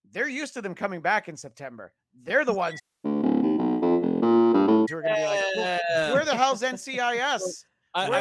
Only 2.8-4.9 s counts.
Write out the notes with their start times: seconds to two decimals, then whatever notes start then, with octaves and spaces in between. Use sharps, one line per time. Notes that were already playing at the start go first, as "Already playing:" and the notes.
3.04 D2
3.23 D1
3.42 D#2
3.58 B1
3.82 F2
4.02 F1
4.22 A#2
4.54 G2
4.68 A2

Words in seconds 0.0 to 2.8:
they're used to them coming back in september they're the ones